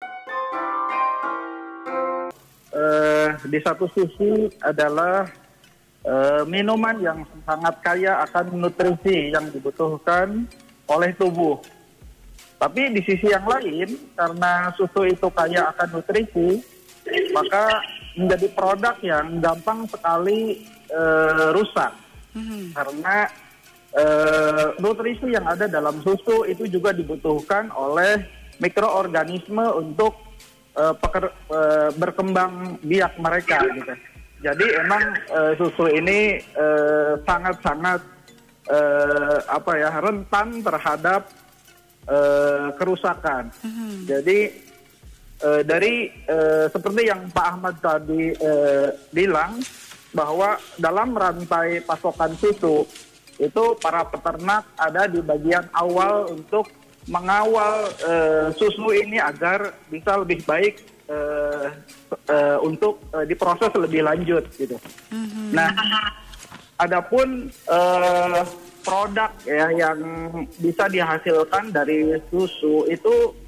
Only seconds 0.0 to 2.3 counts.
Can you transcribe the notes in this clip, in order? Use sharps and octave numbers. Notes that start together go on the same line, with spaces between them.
F#5
C5 A5 D#6
G3 D4 E4 G4
D#5 G5 A#5 C6
C#4 E4 A#4
F3 C4